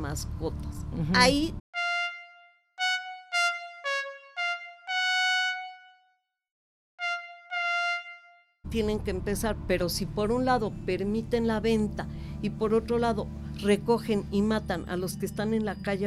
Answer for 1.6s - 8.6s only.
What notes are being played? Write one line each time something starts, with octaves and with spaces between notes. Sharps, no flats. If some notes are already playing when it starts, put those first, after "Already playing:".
F5
F#5
F5
C#5
F5
F#5
F5
F5